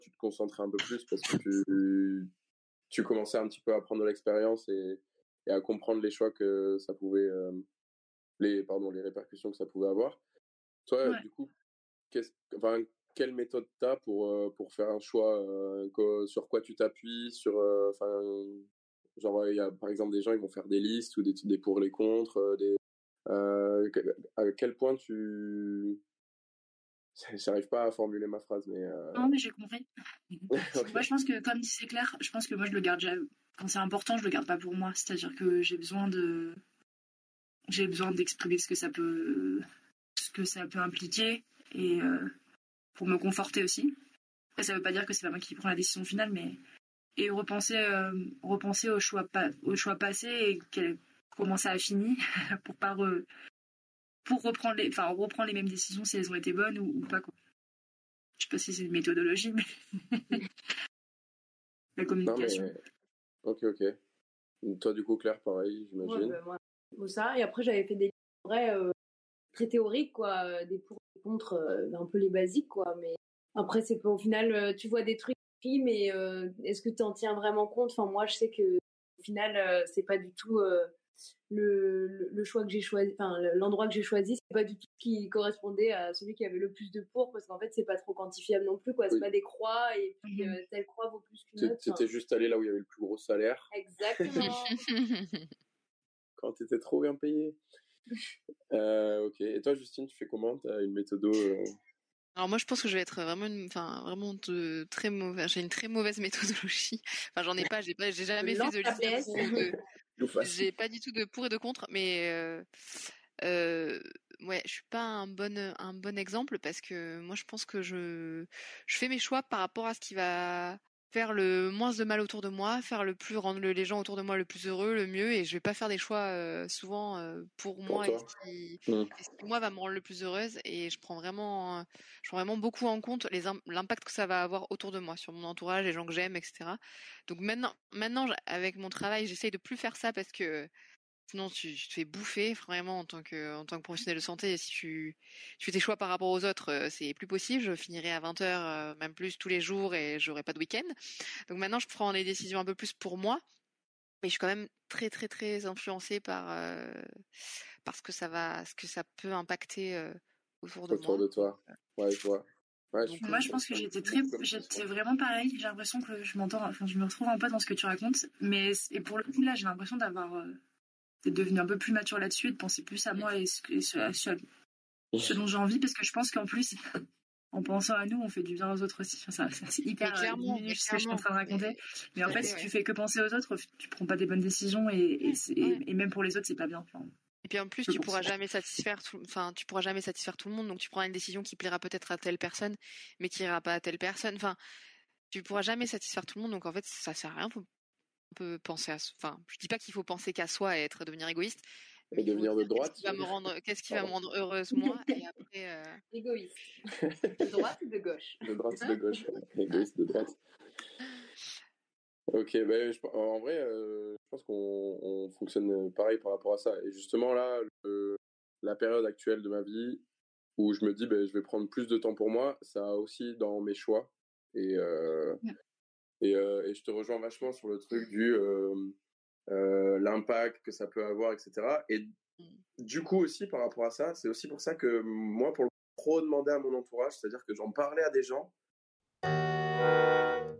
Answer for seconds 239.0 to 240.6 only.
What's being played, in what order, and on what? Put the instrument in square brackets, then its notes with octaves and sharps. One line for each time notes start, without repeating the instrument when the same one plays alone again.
[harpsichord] D#2 [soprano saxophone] F#4
[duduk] D#3 [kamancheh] B4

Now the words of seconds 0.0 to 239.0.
tu te concentres un peu plus parce que tu, tu commençais un petit peu à prendre de l'expérience et, et, à comprendre les choix que ça pouvait, euh, les, pardon, les répercussions que ça pouvait avoir. Toi, du coup, enfin, quelle méthode tu as pour, euh, pour faire un choix euh, Sur quoi tu t'appuies Sur, enfin, genre, il y a par exemple des gens, ils vont faire des listes ou des, des pour les contre, des, à quel point tu J'arrive pas à formuler ma phrase, mais. Euh... Non, mais j'ai compris. Moi, je pense que, comme c'est clair, je pense que moi, je le garde. Quand c'est important, je le garde pas pour moi. C'est-à-dire que j'ai besoin de. J'ai besoin d'exprimer ce que ça peut. Que ça peut impliquer. Et euh, pour me conforter aussi. Après, ça veut pas dire que c'est pas moi qui prends la décision finale, mais. Et repenser, euh, repenser au choix, au choix passé et comment ça a fini pour pas re pour reprendre les, enfin, reprendre les mêmes décisions si elles ont été bonnes ou, pas. Quoi. Je sais pas si c'est une méthodologie, mais la communication. Ok, ok. Toi, du coup, Claire, pareil, j'imagine. Ouais, bah, ça. Et après, j'avais fait des vrais euh, très théoriques, quoi, euh, des pour et contre, euh, un peu les basiques, quoi. Mais après, c'est au final, tu vois des trucs mais est-ce que tu en tiens vraiment compte? Enfin, moi, je sais que au final, c'est pas du tout le, le, choix que j'ai choisi, enfin l'endroit que j'ai choisi, c'est pas du tout ce qui correspondait à celui qui avait le plus de pour, parce qu'en fait c'est pas trop quantifiable non plus, quoi. C'est pas des croix et puis mhm. euh, telle croix vaut plus qu'une autre. C'était juste allé là où il y avait le plus gros salaire. Exactement. Quand t'étais trop bien payé. Euh, ok. Et toi, Justine, tu fais comment? T'as une méthode euh, alors moi je pense que je vais être vraiment enfin vraiment de, très mauvais j'ai une très mauvaise méthodologie. Enfin j'en ai pas, j'ai pas j'ai jamais fait de liste j'ai pas du tout de pour et de contre mais euh, euh, ouais, je suis pas un bon un bon exemple parce que moi je pense que je je fais mes choix par rapport à ce qui va faire le moins de mal autour de moi, faire le plus rendre les gens autour de moi le plus heureux, le mieux, et je vais pas faire des choix euh, souvent euh, pour moi et ce, qui, mmh. moi va me rendre le plus heureuse. Et je prends vraiment, je prends vraiment beaucoup en compte les l'impact que ça va avoir autour de moi, sur mon entourage, les gens que j'aime, etc. Donc maintenant, maintenant avec mon travail, j'essaye de plus faire ça parce que Sinon, tu, te fais bouffer vraiment en tant que en tant que professionnel de santé. Si tu, tu fais tes choix par rapport aux autres, euh, c'est plus possible. Je finirai à 20 heures, euh, même plus tous les jours, et j'aurai pas de week-end. Donc maintenant, je prends des décisions un peu plus pour moi, mais je suis quand même très très très influencée par euh, parce que ça va, ce que ça peut impacter euh, autour de autour moi. de toi. Ouais, je vois. Ouais, moi, je pense que j'étais très, j'étais vraiment pareil. J'ai l'impression que je m'entends, enfin, je me retrouve un peu dans ce que tu racontes, mais et pour le coup là, j'ai l'impression d'avoir de devenir un peu plus mature là-dessus et de penser plus à moi et, ce, ce, dont j'ai envie parce que je pense qu'en plus en pensant à nous on fait du bien aux autres aussi c'est hyper euh, clairement, ce que je suis en train de raconter mais en fait si tu fais que penser aux autres tu prends pas des bonnes décisions et, et, même pour les autres c'est pas bien et puis en plus, tu pourras jamais satisfaire tout, enfin, tu pourras jamais satisfaire tout le monde. Donc tu prends une décision qui plaira peut-être à telle personne, mais qui ira pas à telle personne. Enfin, tu pourras jamais satisfaire tout le monde. Donc en fait, ça sert à rien. Faut peut penser à, enfin, je dis pas qu'il faut penser qu'à soi et être devenir égoïste. Mais devenir de droite. Qu'est-ce qui va me rendre, qu'est-ce qui va me rendre heureuse moi et après. Euh... Égoïste. De droite ou de gauche? De droite ou de gauche. égoïste de droite. Ok, ben, en vrai, euh, je pense qu'on fonctionne pareil par rapport à ça. Et justement là, la période actuelle de ma vie où je me dis, ben, je vais prendre plus de temps pour moi, ça a aussi dans mes choix. Et, euh, et, euh, et, je te rejoins vachement sur le truc du euh, euh, l'impact que ça peut avoir, etc. Et du coup aussi par rapport à ça, c'est aussi pour ça que moi, pour le trop demander à mon entourage, c'est-à-dire que j'en parlais à des gens,